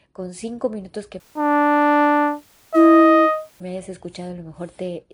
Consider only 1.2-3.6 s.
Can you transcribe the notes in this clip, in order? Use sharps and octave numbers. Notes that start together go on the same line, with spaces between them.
D4
E4 D#5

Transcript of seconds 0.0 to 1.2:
Con cinco minutos que